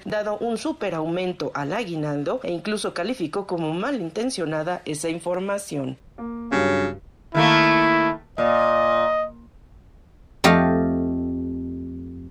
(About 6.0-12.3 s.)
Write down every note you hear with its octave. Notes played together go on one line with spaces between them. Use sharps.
A#3
G2 C#3 F#3
D#3 A3 A#3 E4
A#2 D#5
F2 A3 G4 D#5 F5